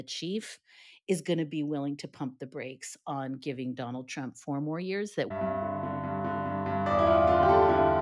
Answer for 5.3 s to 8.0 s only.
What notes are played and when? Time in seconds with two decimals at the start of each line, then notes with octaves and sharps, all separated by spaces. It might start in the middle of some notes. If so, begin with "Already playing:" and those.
Already playing: G2 E5
5.41 G2
5.62 D3
5.83 D3
6.03 G2
6.24 D3
6.45 G2
6.66 G2
6.86 E2 D5
6.99 E4
7.07 E2 F4
7.27 D3 F4
7.43 G4
7.49 D3 A4
7.65 F4
7.69 D3 E4